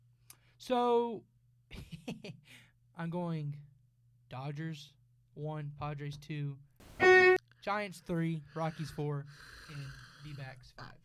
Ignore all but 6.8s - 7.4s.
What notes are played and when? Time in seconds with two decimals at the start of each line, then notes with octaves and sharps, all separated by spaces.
7.01 F#4